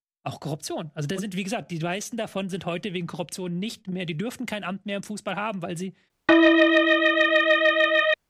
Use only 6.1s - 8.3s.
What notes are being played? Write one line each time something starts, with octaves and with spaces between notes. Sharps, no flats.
E4 D#5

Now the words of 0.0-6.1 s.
auch Korruption. Also da sind, wie gesagt, die meisten davon sind heute wegen Korruption nicht mehr, die dürften kein Amt mehr im Fußball haben, weil sie